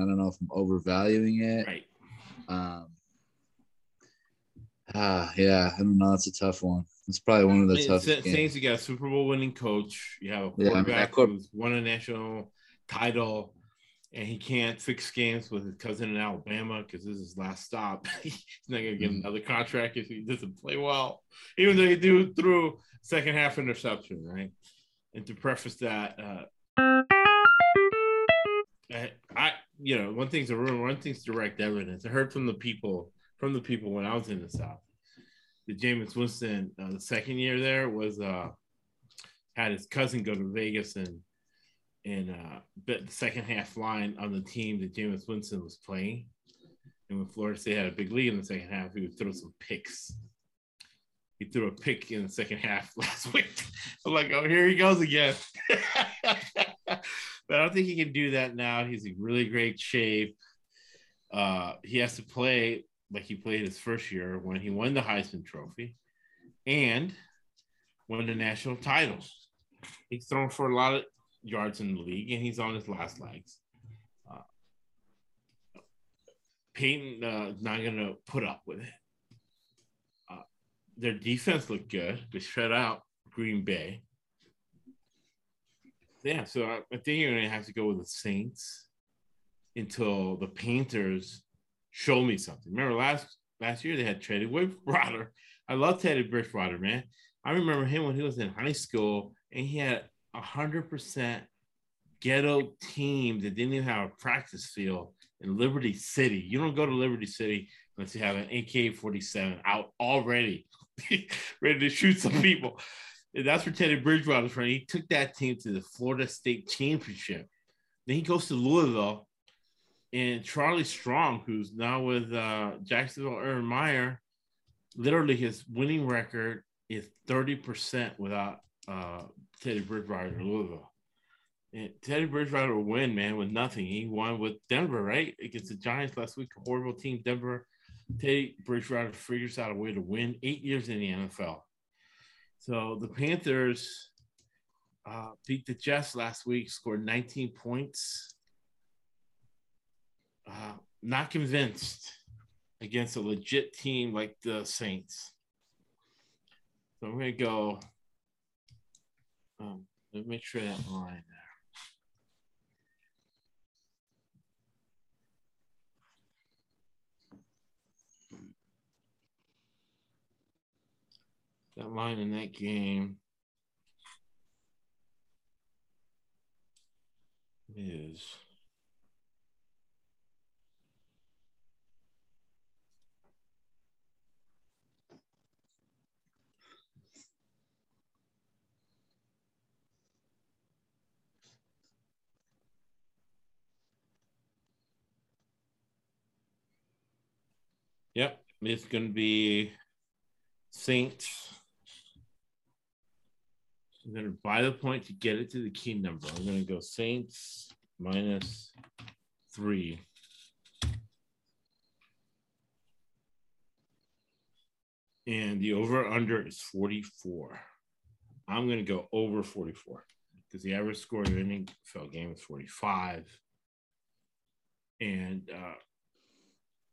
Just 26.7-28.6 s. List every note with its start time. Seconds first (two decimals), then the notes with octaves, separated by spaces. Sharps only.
26.78 C4
27.11 G4
27.25 G#4
27.45 F6
27.60 F5
27.76 G4
27.92 A4
28.29 E5
28.45 G#4